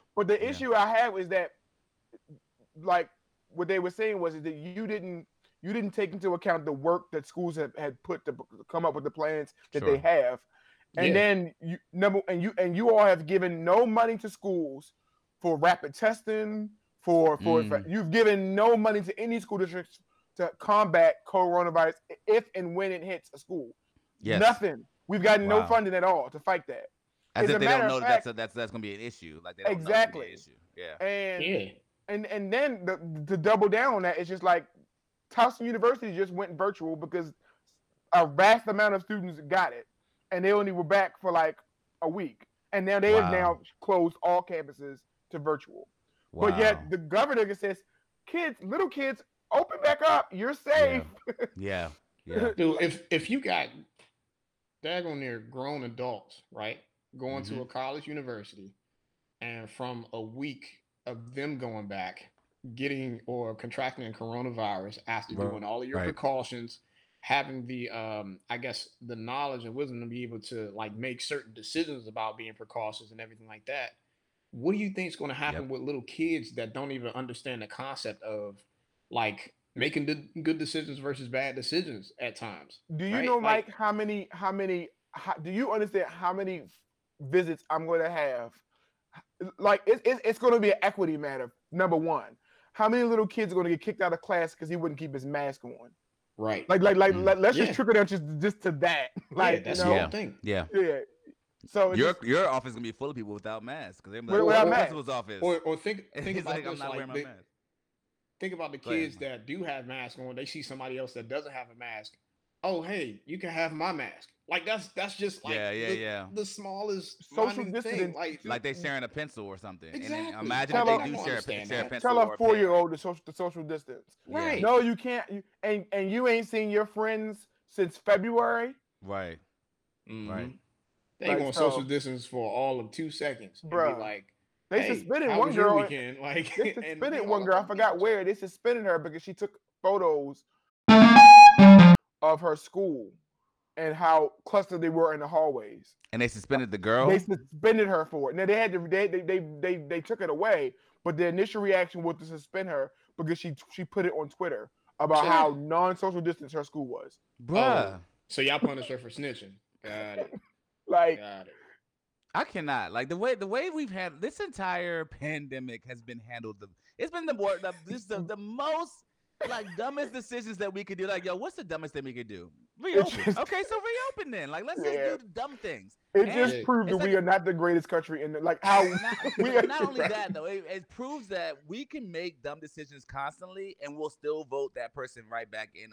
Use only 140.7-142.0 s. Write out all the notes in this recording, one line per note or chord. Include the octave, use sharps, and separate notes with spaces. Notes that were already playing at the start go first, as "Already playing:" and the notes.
A3
A#3
G#5
G3
F3